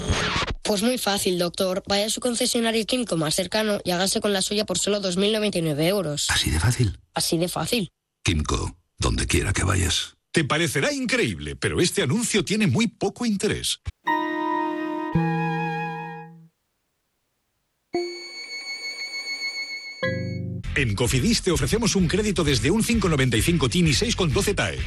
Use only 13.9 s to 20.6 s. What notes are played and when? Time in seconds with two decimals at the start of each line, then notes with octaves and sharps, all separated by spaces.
14.07 D#4 F4 A#5 B5 A#6
15.15 E3 A#4 G#5
17.95 F4 C#7
20.03 G2 B2 F3 C5 G#6 B6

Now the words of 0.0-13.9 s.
Pues muy fácil, doctor. Vaya a su concesionario Kimco más cercano y hágase con la suya por solo 2.099 euros. ¿Así de fácil? Así de fácil. Kimco, donde quiera que vayas. Te parecerá increíble, pero este anuncio tiene muy poco interés.